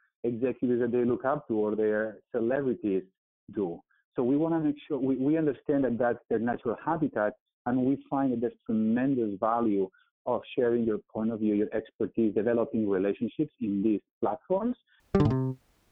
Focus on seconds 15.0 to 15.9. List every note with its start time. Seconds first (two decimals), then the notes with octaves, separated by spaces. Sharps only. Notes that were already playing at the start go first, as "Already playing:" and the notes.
15.15 G3
15.20 D3
15.25 A2
15.30 C3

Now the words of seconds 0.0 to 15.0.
executives that they look up to or their celebrities do. So we want to make sure we, we understand that that's their natural habitat and we find that there's tremendous value of sharing your point of view, your expertise, developing relationships in these platforms.